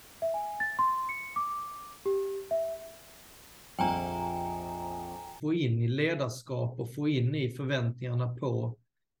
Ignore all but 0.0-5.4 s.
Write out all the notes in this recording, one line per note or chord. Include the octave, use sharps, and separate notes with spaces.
E5
G#5
A6
C6
C#7
D6
G4
E5
A#1 F2 G5 G#5 A#5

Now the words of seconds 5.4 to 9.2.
få in i ledarskap och få in i förväntningarna på